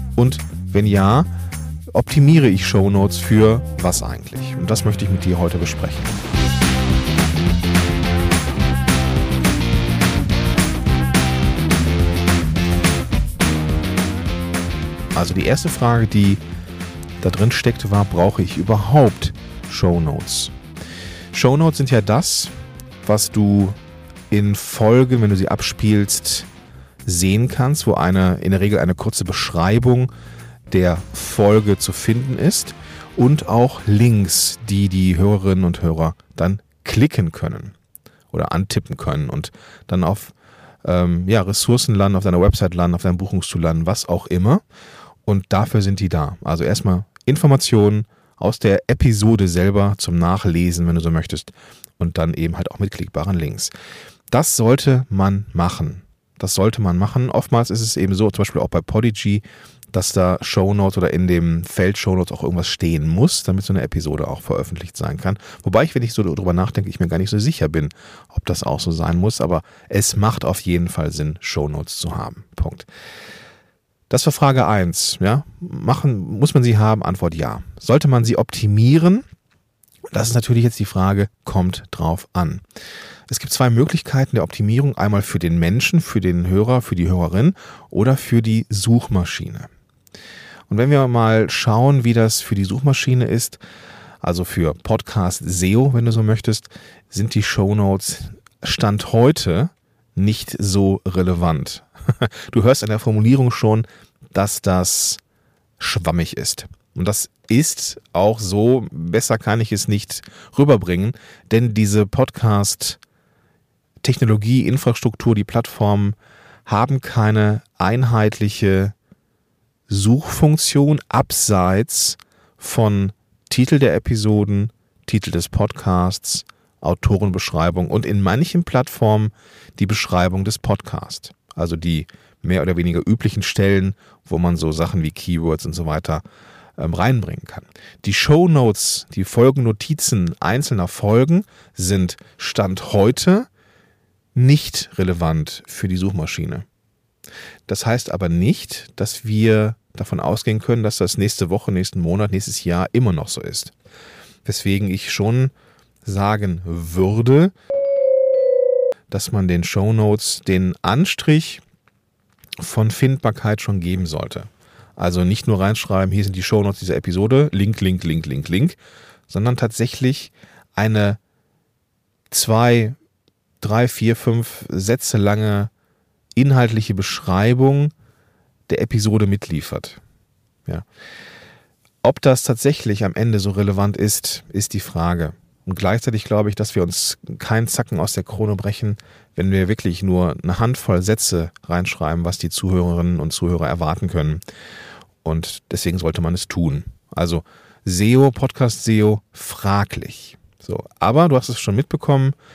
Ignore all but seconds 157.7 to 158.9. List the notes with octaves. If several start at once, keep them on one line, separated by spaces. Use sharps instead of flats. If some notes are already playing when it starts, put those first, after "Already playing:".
Already playing: C#5
C#5
C5
B4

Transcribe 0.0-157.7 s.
Und wenn ja, optimiere ich Shownotes für was eigentlich? Und das möchte ich mit dir heute besprechen. Also die erste Frage, die da drin steckte, war, brauche ich überhaupt Show Notes? Show Notes sind ja das, was du in Folgen, wenn du sie abspielst, sehen kannst, wo eine in der Regel eine kurze Beschreibung der Folge zu finden ist und auch Links, die die Hörerinnen und Hörer dann klicken können oder antippen können und dann auf ähm, ja, Ressourcen landen, auf deiner Website landen, auf deinem Buchungstool landen, was auch immer. Und dafür sind die da. Also erstmal Informationen aus der Episode selber zum Nachlesen, wenn du so möchtest. Und dann eben halt auch mit klickbaren Links. Das sollte man machen. Das sollte man machen. Oftmals ist es eben so, zum Beispiel auch bei Podigy, dass da Shownotes oder in dem Feld Shownotes auch irgendwas stehen muss, damit so eine Episode auch veröffentlicht sein kann. Wobei ich, wenn ich so darüber nachdenke, ich mir gar nicht so sicher bin, ob das auch so sein muss, aber es macht auf jeden Fall Sinn, Shownotes zu haben. Punkt. Das war Frage 1. Ja? Machen, muss man sie haben? Antwort ja. Sollte man sie optimieren? Das ist natürlich jetzt die Frage, kommt drauf an. Es gibt zwei Möglichkeiten der Optimierung. Einmal für den Menschen, für den Hörer, für die Hörerin oder für die Suchmaschine. Und wenn wir mal schauen, wie das für die Suchmaschine ist, also für Podcast SEO, wenn du so möchtest, sind die Show Notes Stand heute nicht so relevant. Du hörst an der Formulierung schon, dass das schwammig ist. Und das ist auch so, besser kann ich es nicht rüberbringen, denn diese Podcast-Technologie, Infrastruktur, die Plattformen haben keine einheitliche Suchfunktion abseits von Titel der Episoden, Titel des Podcasts, Autorenbeschreibung und in manchen Plattformen die Beschreibung des Podcasts. Also die mehr oder weniger üblichen Stellen, wo man so Sachen wie Keywords und so weiter ähm, reinbringen kann. Die Show Notes, die Folgennotizen einzelner Folgen sind Stand heute nicht relevant für die Suchmaschine. Das heißt aber nicht, dass wir davon ausgehen können, dass das nächste Woche, nächsten Monat, nächstes Jahr immer noch so ist. Weswegen ich schon sagen würde,